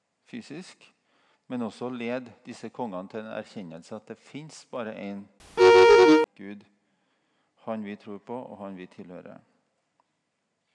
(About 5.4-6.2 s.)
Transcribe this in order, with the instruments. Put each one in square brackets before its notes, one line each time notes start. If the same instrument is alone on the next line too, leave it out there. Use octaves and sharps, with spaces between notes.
[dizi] F#4 [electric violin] A#4
[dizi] F#4
G#4
F#4
D#4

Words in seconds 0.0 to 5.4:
fysisk. Men også lede disse kongene til en erkjennelse at det fins bare én